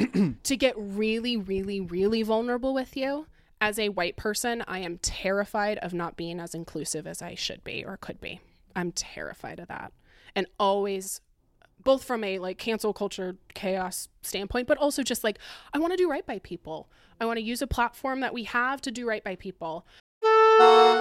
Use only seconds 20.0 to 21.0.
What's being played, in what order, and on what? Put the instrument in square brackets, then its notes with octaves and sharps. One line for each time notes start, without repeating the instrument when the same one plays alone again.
[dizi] A4
[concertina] A#3 F#4 F#5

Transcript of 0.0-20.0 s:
to get really really really vulnerable with you as a white person i am terrified of not being as inclusive as i should be or could be i'm terrified of that and always both from a like cancel culture chaos standpoint but also just like i want to do right by people. I want to use a platform that we have to do right by people.